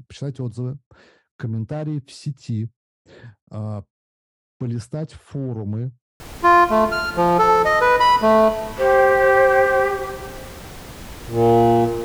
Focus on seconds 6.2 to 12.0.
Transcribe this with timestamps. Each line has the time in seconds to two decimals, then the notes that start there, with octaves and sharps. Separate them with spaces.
6.43 F4
6.70 A3
6.92 F6
7.17 F3
7.39 A4
7.65 D#5
7.81 B4
8.00 B5
8.22 A3
8.78 G4 C5
11.28 A#2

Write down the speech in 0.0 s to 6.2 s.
Почитать отзывы, комментарии в сети, а, полистать форумы,